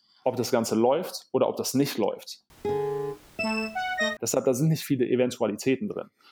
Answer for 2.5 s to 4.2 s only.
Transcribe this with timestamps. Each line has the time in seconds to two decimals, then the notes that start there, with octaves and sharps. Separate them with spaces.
2.65 D3 G#4
3.39 A3 E5 E7
3.75 F#5
3.97 A3 D#5 A#6